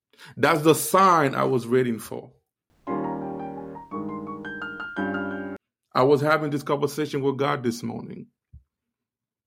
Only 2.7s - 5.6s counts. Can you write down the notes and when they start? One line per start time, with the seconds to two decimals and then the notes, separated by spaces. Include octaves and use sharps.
2.87 D#2 D#3 G3 C#4 F4 C6
3.04 A#5
3.22 G5
3.39 G5
3.57 G#5
3.75 A#5
3.91 G2 D#3 G#3 D#4 C#6
4.09 C6
4.27 C#6
4.45 G6
4.62 F6
4.80 F6
4.96 G2 G3 C#4 F4 G6
5.14 F6
5.31 G6